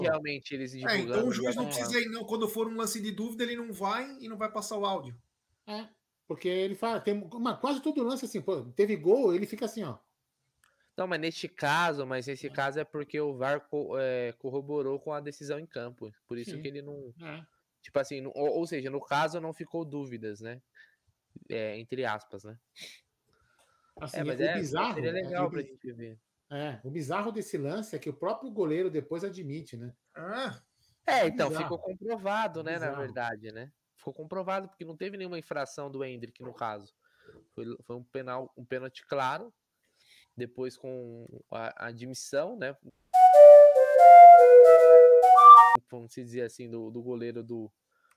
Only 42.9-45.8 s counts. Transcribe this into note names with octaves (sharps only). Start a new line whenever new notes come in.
F#5
D5
C5
F5
B4
E5
B4
F#5
D6
A#5